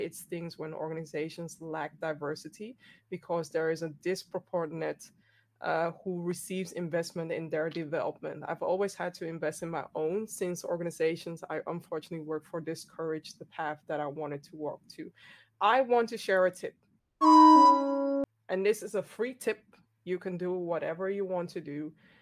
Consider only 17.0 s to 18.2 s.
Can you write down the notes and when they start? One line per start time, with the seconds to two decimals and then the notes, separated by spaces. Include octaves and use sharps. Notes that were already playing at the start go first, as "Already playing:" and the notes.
17.21 D#4 C#6
17.25 B5
17.56 C#4